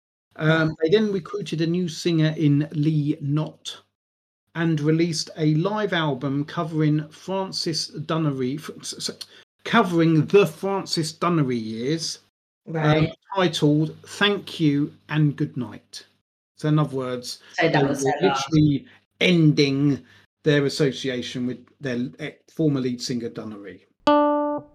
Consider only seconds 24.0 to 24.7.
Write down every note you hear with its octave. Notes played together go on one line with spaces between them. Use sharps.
D4